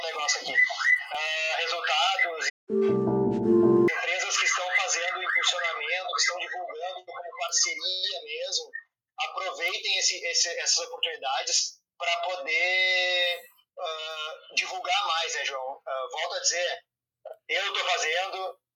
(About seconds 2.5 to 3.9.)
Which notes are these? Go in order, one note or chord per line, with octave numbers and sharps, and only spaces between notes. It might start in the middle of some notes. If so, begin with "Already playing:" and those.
A3 G4
C2
C2
A#2
A3 F4
C2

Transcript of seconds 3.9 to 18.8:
empresas que estão fazendo impulsionamento, que estão divulgando como parceria mesmo, aproveitem esse, esse, essas oportunidades para poder divulgar mais, né, João? Volto a dizer, eu estou fazendo,